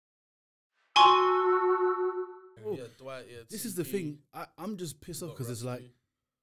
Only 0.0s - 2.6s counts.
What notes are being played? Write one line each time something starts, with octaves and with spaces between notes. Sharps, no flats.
F#4 G#5 A5 C6 C#6 E6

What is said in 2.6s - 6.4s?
Oh, Yeah, Dwight. Yeah, This is the thing. I, I'm just pissed off because it's like you,